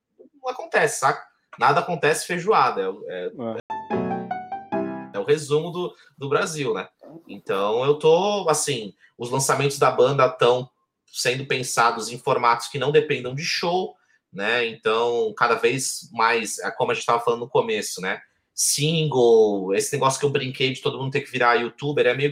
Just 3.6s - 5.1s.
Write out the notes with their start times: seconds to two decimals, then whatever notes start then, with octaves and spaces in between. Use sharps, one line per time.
3.70 A5
3.90 B2 F#3 A3 G#5
4.11 G5
4.31 F#5
4.52 G5
4.72 C3 E3 G3 G#5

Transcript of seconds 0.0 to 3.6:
não acontece, saca? Nada acontece feijoada, é, é, é.